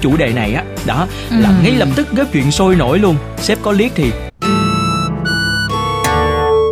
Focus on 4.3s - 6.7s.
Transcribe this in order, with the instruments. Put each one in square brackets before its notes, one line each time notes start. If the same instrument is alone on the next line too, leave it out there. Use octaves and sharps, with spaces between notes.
[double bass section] C#2 G#2 E3 [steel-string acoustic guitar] F3 G3 A3 [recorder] E6
[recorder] F#6
[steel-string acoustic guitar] A#3 B3 A4 [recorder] C#6
[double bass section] D#2 [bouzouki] D3